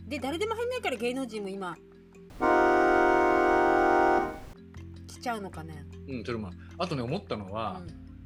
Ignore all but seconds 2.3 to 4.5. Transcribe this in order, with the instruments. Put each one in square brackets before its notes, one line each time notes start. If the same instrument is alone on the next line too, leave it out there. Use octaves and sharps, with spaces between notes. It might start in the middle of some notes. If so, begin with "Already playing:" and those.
[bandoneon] C4 D#4 F4 G4 A#4 F#5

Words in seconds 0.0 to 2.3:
で誰でも入んないから芸能人も今